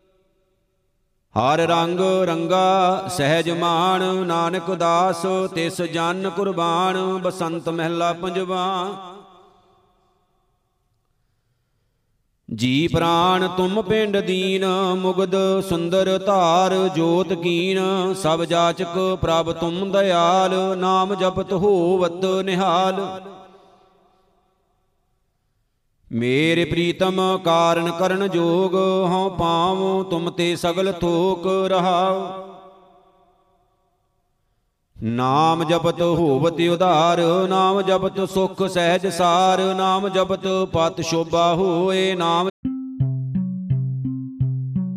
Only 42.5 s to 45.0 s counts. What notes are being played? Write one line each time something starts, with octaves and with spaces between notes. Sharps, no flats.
C4
C3
F#3
C3
C4
C3
F#3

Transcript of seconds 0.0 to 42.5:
ਹਰ ਰੰਗ ਰੰਗਾ ਸਹਿਜ ਮਾਨ ਨਾਨਕ ਦਾਸ ਤਿਸ ਜਨ ਕੁਰਬਾਨ, ਬਸੰਤ ਮਹਿਲਾ ਪੰਜਵਾ। ਜੀ ਪ੍ਰਾਨ ਤੁਮ ਪਿੰਡ ਦੀਨ ਮੁਗਦ ਸੁੰਦਰ ਧਾਰ ਜੋਤ ਕੀਨ, ਸਭ ਜਾਚਕ ਪ੍ਰਭ ਤੁਮ ਦਇਆਲ, ਨਾਮ ਜਪਤ ਹੋਵਤ ਨਿਹਾਲ। ਮੇਰੇ ਪ੍ਰੀਤਮ ਕਾਰਨ ਕਰਨ ਜੋਗ, ਹਉ ਪਾਵ ਤੁਮ ਤੇ ਸਗਲ ਥੋਕ ਰਹਾਉ। ਨਾਮ ਜਪਤ ਹੋਵਤ ਉਧਾਰ, ਨਾਮ ਜਪਤ ਸੁਖ ਸਹਿਜ ਸਾਰ, ਨਾਮ ਜਪਤ ਪਤ ਸ਼ੋਭਾ ਹੋਏ, ਨਾਮ